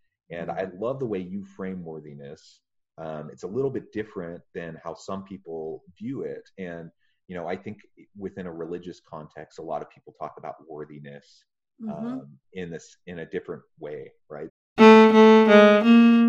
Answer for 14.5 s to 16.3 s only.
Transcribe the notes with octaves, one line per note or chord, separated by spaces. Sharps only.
A3
A3
G#3
A#3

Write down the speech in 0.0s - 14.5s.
and mm-hmm. i love the way you frame worthiness. Um, it's a little bit different than how some people view it and you know i think within a religious context a lot of people talk about worthiness mm-hmm. um, in this in a different way, right?